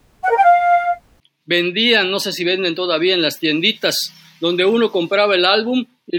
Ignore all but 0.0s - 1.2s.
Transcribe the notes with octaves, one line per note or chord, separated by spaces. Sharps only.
F#5
A#4
G5
F5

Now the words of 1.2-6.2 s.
vendían, no sé si venden todavía en las tienditas, donde uno compraba el álbum y